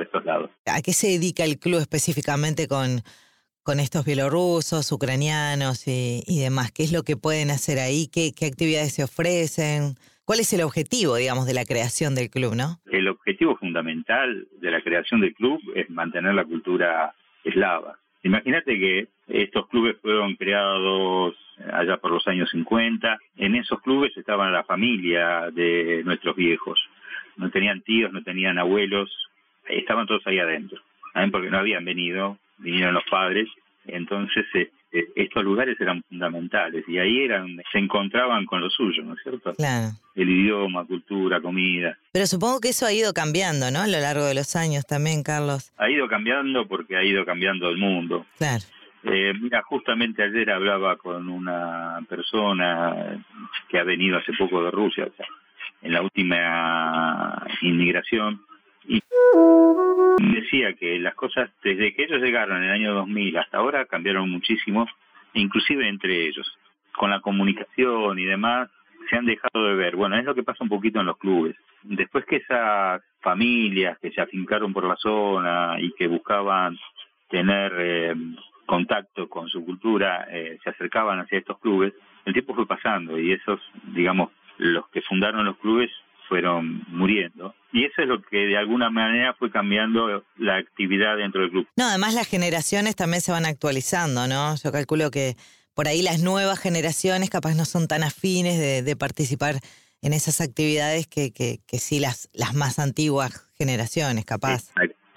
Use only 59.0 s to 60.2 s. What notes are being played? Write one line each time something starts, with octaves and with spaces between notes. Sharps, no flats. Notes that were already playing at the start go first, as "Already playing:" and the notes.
B4
E4
F#4
F#4